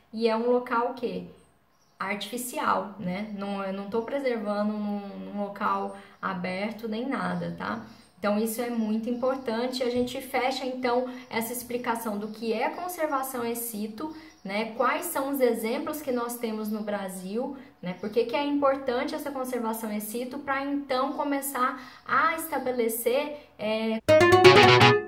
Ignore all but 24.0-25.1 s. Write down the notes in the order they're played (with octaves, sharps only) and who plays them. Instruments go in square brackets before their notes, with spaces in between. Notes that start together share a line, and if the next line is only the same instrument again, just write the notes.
[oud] D#4
F4
F#4
[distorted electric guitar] C#3 [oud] F#4
[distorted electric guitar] B2 [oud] G#4
[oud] F#4
[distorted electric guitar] B2
[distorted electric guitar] B2 [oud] G#4